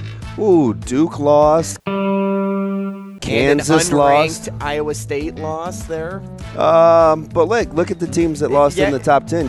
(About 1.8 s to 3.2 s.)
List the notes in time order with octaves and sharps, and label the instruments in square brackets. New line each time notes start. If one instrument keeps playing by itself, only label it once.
[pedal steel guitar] G3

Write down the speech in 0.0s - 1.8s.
Ooh, Duke lost.